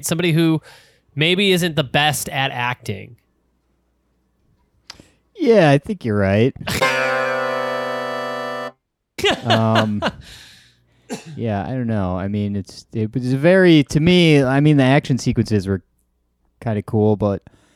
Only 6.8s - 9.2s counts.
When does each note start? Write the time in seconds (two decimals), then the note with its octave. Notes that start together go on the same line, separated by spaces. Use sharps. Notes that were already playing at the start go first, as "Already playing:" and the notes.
6.81 C3 B3 C5 D5 E5